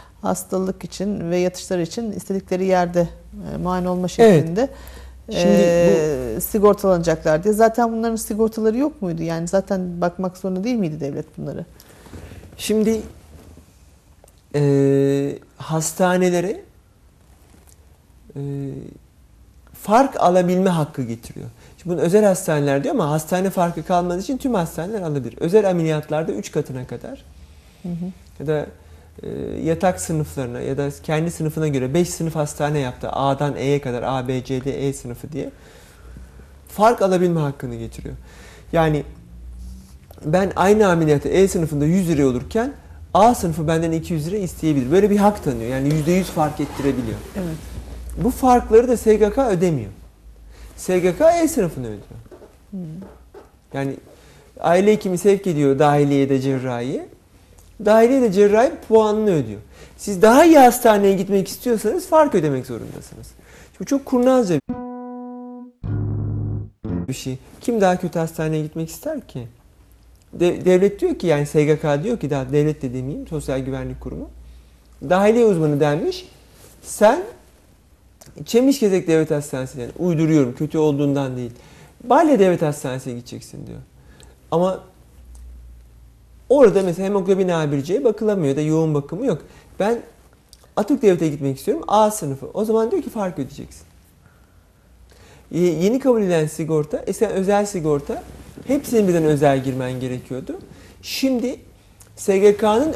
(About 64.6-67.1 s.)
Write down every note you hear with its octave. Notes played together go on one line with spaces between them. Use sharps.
B3
G#1 D2
F2 A2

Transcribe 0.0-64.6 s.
hastalık için ve yatışları için istedikleri yerde e, muayene olma şeklinde Şimdi e, sigortalanacaklar diye. Zaten bunların sigortaları yok muydu? Yani zaten bakmak zorunda değil miydi devlet bunları? Şimdi eee hastanelere eee, fark alabilme hakkı getiriyor. Şimdi bunu özel hastaneler diyor ama hastane farkı kalmadığı için tüm hastaneler alabilir. Özel ameliyatlarda 3 katına kadar Hı hı. ya da yatak sınıflarına ya da kendi sınıfına göre 5 sınıf hastane yaptı. A'dan E'ye kadar A, B, C, D, E sınıfı diye. Fark alabilme hakkını getiriyor. Yani ben aynı ameliyatı E sınıfında 100 lira olurken A sınıfı benden 200 lira isteyebilir. Böyle bir hak tanıyor. Yani %100 fark ettirebiliyor. Evet. Bu farkları da SGK ödemiyor. SGK E sınıfını ödüyor. Hı. Yani aile hekimi sevk ediyor dahiliye de cerrahiye. Dahiliye de cerrahi puanını ödüyor. Siz daha iyi hastaneye gitmek istiyorsanız fark ödemek zorundasınız. Şimdi çok kurnazca